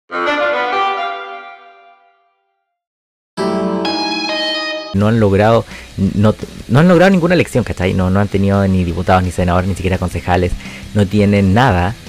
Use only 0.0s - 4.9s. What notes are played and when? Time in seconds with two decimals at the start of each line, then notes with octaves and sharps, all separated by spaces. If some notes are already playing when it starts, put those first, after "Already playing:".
0.12 F2
0.26 D4
0.40 F4
0.53 B3
0.73 G4
0.98 F5
3.38 F#2 G3 A3 E4 G4
3.85 D#4 G#5
4.29 D#5